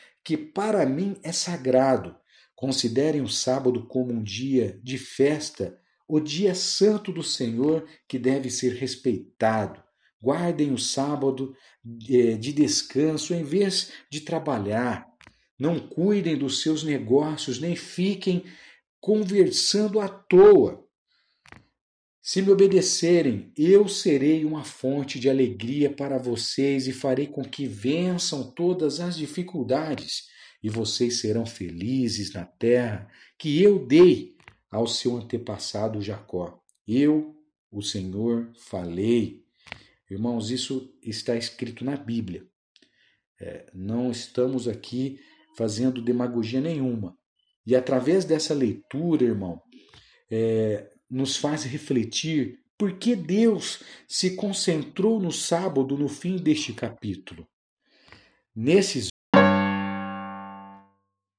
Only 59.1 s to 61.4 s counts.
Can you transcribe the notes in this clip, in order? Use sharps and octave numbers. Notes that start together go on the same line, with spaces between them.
G2 C#5